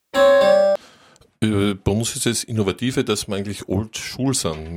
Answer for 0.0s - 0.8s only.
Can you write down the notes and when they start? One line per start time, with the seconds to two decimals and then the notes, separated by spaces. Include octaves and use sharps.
0.15 C4 C#5
0.41 G3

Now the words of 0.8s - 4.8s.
Äh, bei uns ist das Innovative, dass wir eigentlich Old School sind.